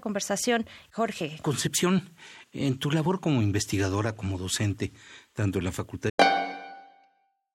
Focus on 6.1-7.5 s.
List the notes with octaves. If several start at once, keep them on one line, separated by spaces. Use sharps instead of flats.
F#5 G5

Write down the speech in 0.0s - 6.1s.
conversación. Jorge. Concepción, en tu labor como investigadora, como docente, tanto en la Facultad